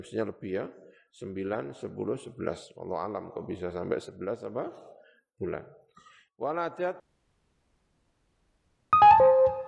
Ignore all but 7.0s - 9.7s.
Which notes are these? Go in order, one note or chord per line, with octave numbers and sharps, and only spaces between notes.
D#6
G#5
A5
C5